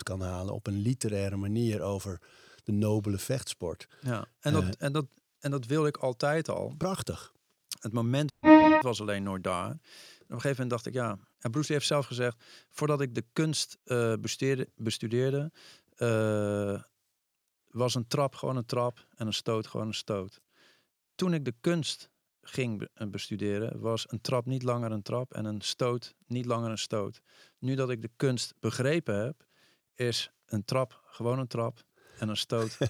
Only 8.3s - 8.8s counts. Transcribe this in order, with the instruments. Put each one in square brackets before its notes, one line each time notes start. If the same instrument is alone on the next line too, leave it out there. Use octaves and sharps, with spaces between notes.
[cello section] D#4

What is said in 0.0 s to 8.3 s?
kan halen op een literaire manier over de nobele vechtsport. Ja. En, dat, Eh. en, dat, en dat wilde ik altijd al. Prachtig. Het moment